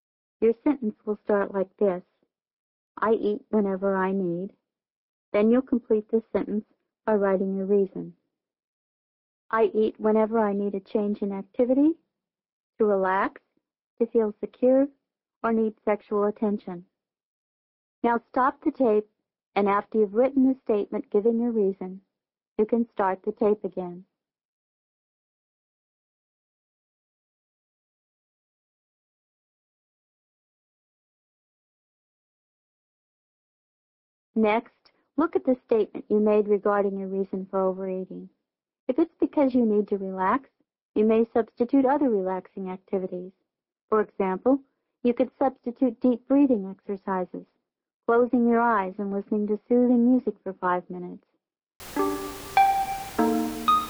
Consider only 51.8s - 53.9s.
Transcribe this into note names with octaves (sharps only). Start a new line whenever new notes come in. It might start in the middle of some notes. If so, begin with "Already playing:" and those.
D4 G4
G5
A#3 D#4 A4
D#6